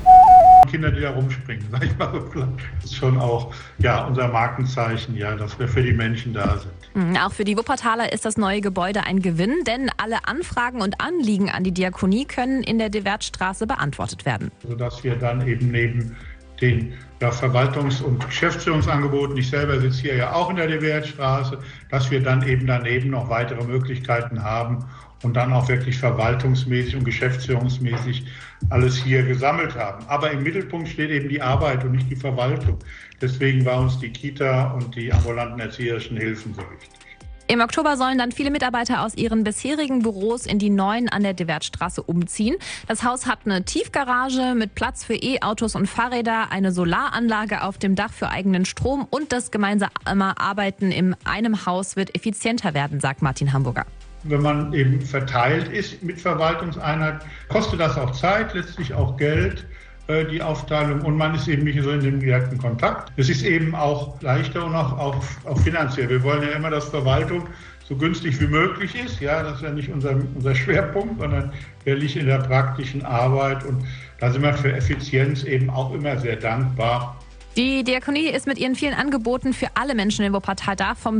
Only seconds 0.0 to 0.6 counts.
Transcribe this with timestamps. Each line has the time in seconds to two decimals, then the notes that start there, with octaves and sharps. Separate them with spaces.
0.06 F#5
0.23 A5
0.28 F#5
0.40 E5
0.45 F#5